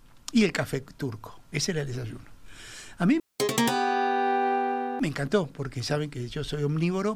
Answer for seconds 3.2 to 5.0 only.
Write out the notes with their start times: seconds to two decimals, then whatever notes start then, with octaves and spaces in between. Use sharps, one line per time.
3.40 G#3
3.49 A3
3.58 A#3
3.67 B3 G4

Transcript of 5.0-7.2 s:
me encantó, porque saben que yo soy omnívoro,